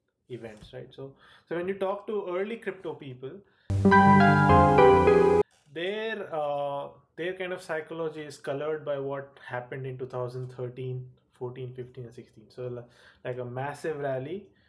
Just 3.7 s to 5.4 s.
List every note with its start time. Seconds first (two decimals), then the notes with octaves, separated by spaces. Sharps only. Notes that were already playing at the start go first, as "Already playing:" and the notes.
Already playing: G2
3.85 G3
3.91 G5 B5
4.06 D3
4.20 F5 G#5
4.28 D3
4.49 F2 G#4 C5
4.70 F2
4.78 G4 B4
4.93 F2
5.07 G#4
5.14 F2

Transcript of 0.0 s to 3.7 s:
events right? So so when you talk to early crypto people